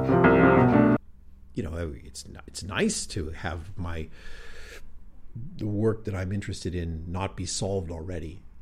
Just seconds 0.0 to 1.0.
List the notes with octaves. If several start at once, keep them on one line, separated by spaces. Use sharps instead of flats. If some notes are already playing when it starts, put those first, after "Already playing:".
Already playing: C2
C3 F3
C2
C3 F3
B2
A3 D4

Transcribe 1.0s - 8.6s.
You know, it's it's nice to have my the work that I'm interested in not be solved already.